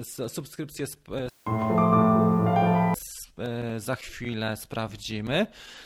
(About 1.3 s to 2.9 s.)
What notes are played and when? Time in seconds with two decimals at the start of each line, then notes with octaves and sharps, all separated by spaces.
1.46 A2 C6
1.62 C6
1.70 F3 A3
1.78 D6
1.92 A2 D6
2.16 F3 A3
2.39 A2
2.46 F5
2.56 G5
2.62 F3 A3 A5
2.75 B5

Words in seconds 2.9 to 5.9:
e, za chwilę sprawdzimy.